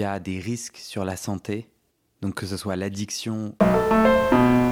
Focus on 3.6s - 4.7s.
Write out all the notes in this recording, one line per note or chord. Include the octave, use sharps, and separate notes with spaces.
B1
A4
A3
C5
B2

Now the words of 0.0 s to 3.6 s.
y a des risques sur la santé, donc que ce soit l'addiction